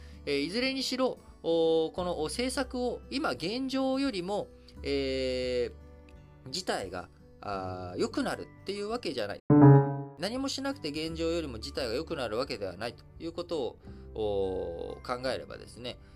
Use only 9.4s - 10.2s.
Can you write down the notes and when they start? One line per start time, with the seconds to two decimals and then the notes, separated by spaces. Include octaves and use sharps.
9.50 D3
9.61 C#3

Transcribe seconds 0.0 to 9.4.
えーいずれにしろ、この政策を今現状よりも、えー事態があ良くなるっていうわけじゃない。